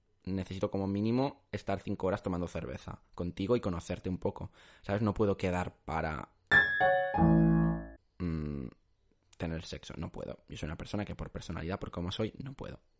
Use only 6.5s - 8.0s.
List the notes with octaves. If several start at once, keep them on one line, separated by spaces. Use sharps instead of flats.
G#6 A6
C#5 F#5
A1 G#5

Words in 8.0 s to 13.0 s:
mm, tener sexo. No puedo. Yo soy una persona que por personalidad, por cómo soy, no puedo.